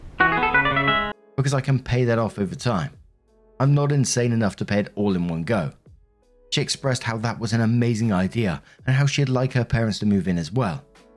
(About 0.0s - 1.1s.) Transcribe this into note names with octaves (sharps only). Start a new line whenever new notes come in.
E3 F#4
G#4
B3
A4
C#3 B4
D5
C#3
E5
G#3 E5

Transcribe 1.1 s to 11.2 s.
because I can pay that off over time. I'm not insane enough to pay it all in one go. She expressed how that was an amazing idea and how she'd like her parents to move in as well.